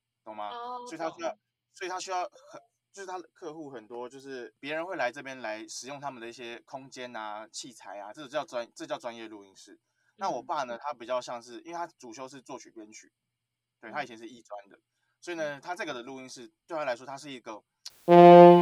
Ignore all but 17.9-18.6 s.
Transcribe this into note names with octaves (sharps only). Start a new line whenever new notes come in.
F3